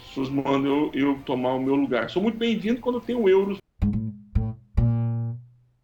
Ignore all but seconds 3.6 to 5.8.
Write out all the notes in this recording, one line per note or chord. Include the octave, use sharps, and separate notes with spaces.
G#2
A2
A2
A#2